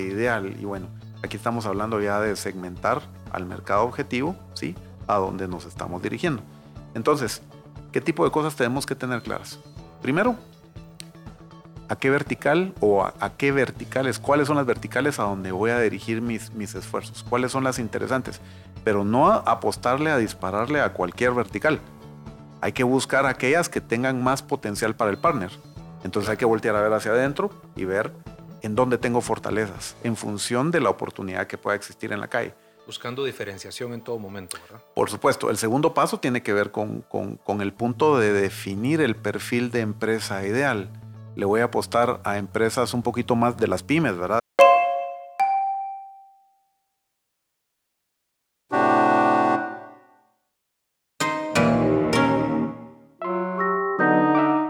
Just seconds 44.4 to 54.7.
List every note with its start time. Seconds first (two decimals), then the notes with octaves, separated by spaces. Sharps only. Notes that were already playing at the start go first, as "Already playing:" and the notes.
44.59 C#5 F5 C6 E7
45.40 G5
48.72 A2 C3 D4 F#4 G4
51.20 D#4 C5
51.55 D#1 A#1 D#2 A#2 E3
52.13 A#2 C#4 A#4
53.22 F#3 F4 E5 C6
53.58 G4 C#6 E6 A#6
53.99 D3 F#3 B3 D#4 D#5 D#6 G6 A#6
54.35 E5 F#5 D6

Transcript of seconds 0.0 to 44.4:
ideal. Y bueno, aquí estamos hablando ya de segmentar al mercado objetivo, ¿sí? A donde nos estamos dirigiendo. Entonces, ¿qué tipo de cosas tenemos que tener claras? Primero, ¿a qué vertical o a, qué verticales? ¿Cuáles son las verticales a donde voy a dirigir mis, mis esfuerzos? ¿Cuáles son las interesantes? Pero no apostarle a dispararle a cualquier vertical hay que buscar aquellas que tengan más potencial para el partner. Entonces hay que voltear a ver hacia adentro y ver en dónde tengo fortalezas, en función de la oportunidad que pueda existir en la calle. Buscando diferenciación en todo momento, ¿verdad? Por supuesto, el segundo paso tiene que ver con, con, el punto de definir el perfil de empresa ideal. Le voy a apostar a empresas un poquito más de las pymes, ¿verdad?